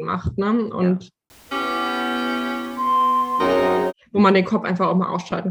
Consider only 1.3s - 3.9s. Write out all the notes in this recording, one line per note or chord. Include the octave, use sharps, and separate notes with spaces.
B3 C#4 E4 G4
B3 C6
F#2 F#3 C4 D#4 G#4 A#4 G5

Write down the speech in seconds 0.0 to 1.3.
macht, ne? Und ja.